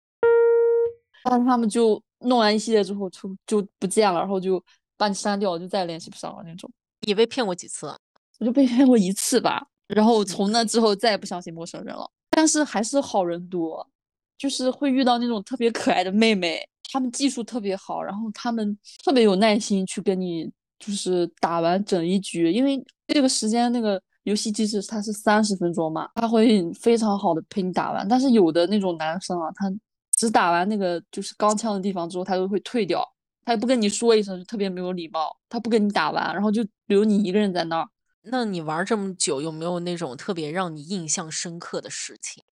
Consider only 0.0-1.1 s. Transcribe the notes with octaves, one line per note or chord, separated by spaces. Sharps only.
A#4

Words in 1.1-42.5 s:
但是他们就弄完一系列之后就就不见了，然后就把你删掉，就再也联系不上了那种。你被骗过几次？我就被骗过一次吧，然后从那之后再也不相信陌生人了。但是还是好人多，就是会遇到那种特别可爱的妹妹，她们技术特别好，然后她们特别有耐心去跟你就是打完整一局，因为这个时间那个游戏机制它是三十分钟嘛，他会非常好的陪你打完。但是有的那种男生啊，他只打完那个就是钢枪的地方之后，他就会退掉，他也不跟你说一声，就特别没有礼貌，他不跟你打完，然后就留你一个人在那儿。那你玩这么久，有没有那种特别让你印象深刻的事情？